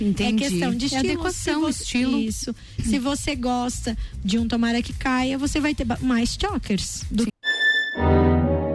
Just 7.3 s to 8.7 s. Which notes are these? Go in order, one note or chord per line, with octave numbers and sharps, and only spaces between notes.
A6
E2 D3 G3 B3 D#4
D#2 C#4